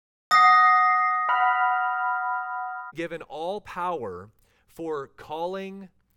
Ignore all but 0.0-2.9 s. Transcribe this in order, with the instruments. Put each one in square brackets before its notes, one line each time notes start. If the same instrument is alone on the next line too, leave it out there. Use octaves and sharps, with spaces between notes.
[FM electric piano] F#5 C7 [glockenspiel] D#6 A#6
[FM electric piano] F#5 B5 F6